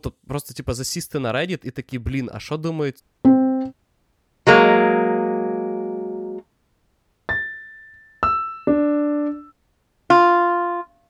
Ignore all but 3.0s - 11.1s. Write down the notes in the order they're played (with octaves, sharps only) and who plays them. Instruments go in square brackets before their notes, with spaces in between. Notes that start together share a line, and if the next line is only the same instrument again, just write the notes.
[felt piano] C4
[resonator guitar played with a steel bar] F#3 G#3 A#3
[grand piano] A6
E6
D4
[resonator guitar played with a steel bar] F4